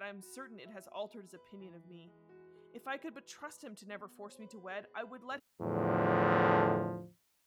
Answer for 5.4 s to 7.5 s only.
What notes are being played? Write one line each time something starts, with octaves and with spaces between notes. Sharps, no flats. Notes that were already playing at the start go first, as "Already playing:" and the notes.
E2 A2 D3 F3